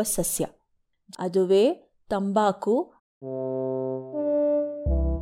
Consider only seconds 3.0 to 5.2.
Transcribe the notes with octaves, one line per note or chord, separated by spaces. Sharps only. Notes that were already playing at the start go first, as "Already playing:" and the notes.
C3
D4
C2 E3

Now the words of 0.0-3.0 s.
ಸಸ್ಯ. ಅದುವೇ ತಂಬಾಕು